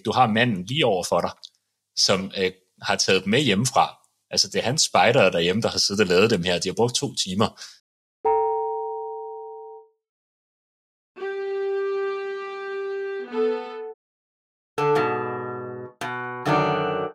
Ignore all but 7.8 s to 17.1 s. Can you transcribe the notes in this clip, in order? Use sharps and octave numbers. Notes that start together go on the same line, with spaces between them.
A4 G5 A#5
G4
B3 A4
D3 A4
G#2 B2
B2
F#2 D3 D#3 F#3 D4